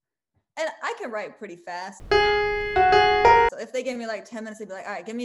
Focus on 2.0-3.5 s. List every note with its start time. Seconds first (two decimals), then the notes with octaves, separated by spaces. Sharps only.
2.11 G#4
2.76 F#4
2.92 G#4
3.25 A#4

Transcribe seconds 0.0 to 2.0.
And I can write pretty fast.